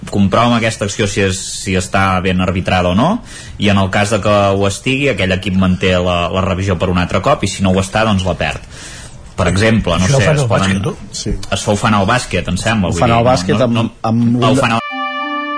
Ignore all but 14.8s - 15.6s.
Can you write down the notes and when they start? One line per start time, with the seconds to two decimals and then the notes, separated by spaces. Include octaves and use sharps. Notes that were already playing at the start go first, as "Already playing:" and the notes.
Already playing: D5
14.91 C4
15.22 D4